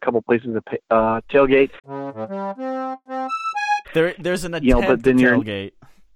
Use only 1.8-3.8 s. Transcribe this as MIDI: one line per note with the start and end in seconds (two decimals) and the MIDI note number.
1.86 2.10 49
2.12 2.24 45
2.29 2.51 55
2.58 2.93 60
3.08 3.27 60
3.28 3.52 88
3.56 3.78 80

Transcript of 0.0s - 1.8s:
couple places to uh, tailgate.